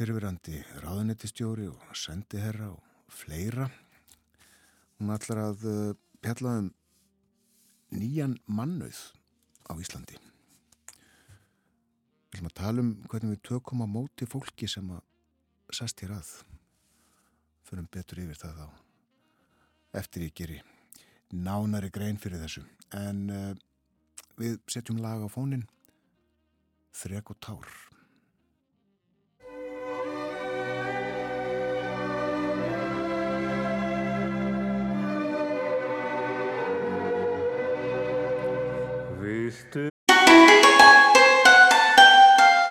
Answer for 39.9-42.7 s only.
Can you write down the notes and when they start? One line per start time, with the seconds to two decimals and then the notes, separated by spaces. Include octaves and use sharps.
40.09 F#4
40.27 E4
40.48 G#4
40.63 C#5
40.79 G#5
41.15 C5
41.45 F#5
41.71 A5
41.98 G5
42.38 F5